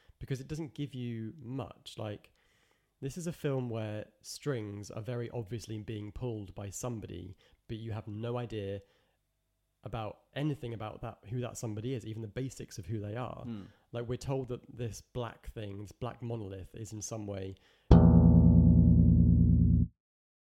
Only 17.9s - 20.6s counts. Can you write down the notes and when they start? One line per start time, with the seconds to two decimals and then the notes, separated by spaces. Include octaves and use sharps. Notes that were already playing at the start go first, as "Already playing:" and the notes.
17.91 A#1 E2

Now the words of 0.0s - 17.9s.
because it doesn't give you much. Like this is a film where strings are very obviously being pulled by somebody, but you have no idea about anything about that who that somebody is, even the basics of who they are. Hmm. Like we're told that this black thing, this black monolith, is in some way